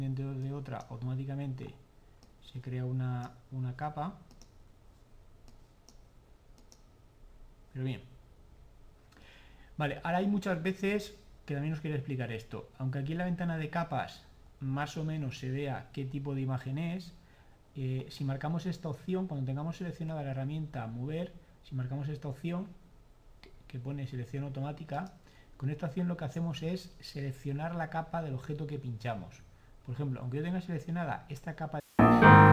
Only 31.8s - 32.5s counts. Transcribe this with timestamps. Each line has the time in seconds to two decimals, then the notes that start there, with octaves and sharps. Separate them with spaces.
31.99 A#1
32.22 G#2 D#3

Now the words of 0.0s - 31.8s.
dentro de otra, automáticamente se crea una, una capa. Pero bien. Vale, ahora hay muchas veces que también os quería explicar esto. Aunque aquí en la ventana de capas más o menos se vea qué tipo de imagen es. Eh, si marcamos esta opción, cuando tengamos seleccionada la herramienta mover, si marcamos esta opción que pone selección automática, con esta opción lo que hacemos es seleccionar la capa del objeto que pinchamos. Por ejemplo, aunque yo tenga seleccionada esta capa